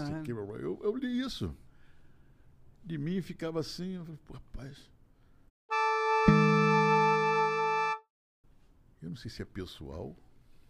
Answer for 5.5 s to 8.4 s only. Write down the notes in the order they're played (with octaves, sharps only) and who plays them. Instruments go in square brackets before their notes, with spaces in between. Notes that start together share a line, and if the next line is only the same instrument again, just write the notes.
[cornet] A4 [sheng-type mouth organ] A5 D6 E6
[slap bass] D#3 G#3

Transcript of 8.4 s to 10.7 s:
eu não sei se é pessoal